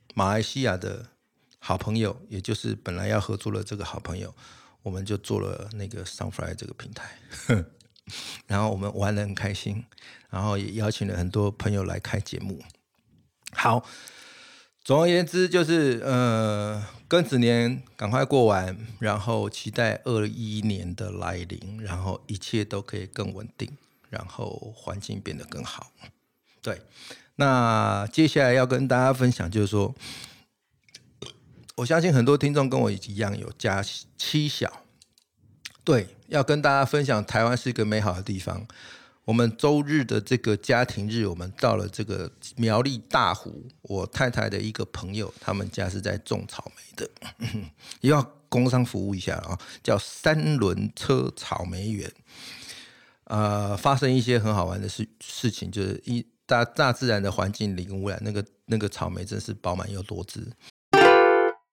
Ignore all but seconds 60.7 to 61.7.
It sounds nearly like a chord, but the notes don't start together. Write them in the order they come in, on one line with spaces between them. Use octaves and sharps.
G4 A4 F4 B4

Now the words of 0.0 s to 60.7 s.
马来西亚的好朋友，也就是本来要合作的这个好朋友，我们就做了那个 Sunfly 这个平台，然后我们玩的很开心，然后也邀请了很多朋友来开节目。好。总而言之，就是呃，庚子年赶快过完，然后期待二一年的来临，然后一切都可以更稳定，然后环境变得更好。对，那接下来要跟大家分享，就是说，我相信很多听众跟我一样有家妻小，对，要跟大家分享，台湾是一个美好的地方。我们周日的这个家庭日，我们到了这个苗栗大湖，我太太的一个朋友，他们家是在种草莓的，也要工商服务一下啊，叫三轮车草莓园。呃，发生一些很好玩的事事情，就是一大大自然的环境零污染，那个那个草莓真是饱满又多汁。